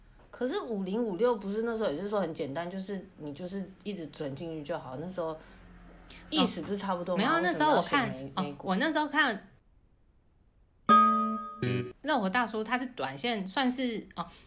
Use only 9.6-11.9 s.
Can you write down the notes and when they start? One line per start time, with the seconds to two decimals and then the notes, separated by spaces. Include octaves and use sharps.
10.89 A3 D5 D#6
11.62 G2 B2